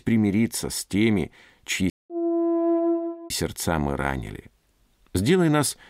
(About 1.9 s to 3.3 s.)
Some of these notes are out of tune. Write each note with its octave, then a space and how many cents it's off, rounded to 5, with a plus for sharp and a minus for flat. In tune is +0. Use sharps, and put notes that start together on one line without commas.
E4 +35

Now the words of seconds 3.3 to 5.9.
сердца мы ранили. Сделай нас